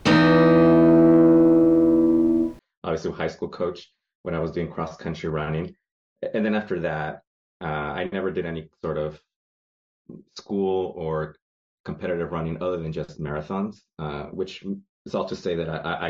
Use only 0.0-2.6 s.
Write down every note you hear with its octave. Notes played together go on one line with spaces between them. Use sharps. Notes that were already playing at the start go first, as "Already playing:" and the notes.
E2 E3 B3 D#4 E4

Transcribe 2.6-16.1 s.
obviously high school coach when I was doing cross country running. And then after that, Uh, I never did any sort of school or competitive running other than just marathons, uh, which is all to say that I,